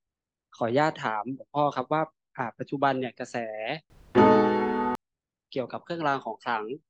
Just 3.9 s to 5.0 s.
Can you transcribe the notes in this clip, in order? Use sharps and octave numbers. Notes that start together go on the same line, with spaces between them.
B2 G#3 D#4 A4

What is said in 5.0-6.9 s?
เกี่ยวกับเครื่องรางของขลัง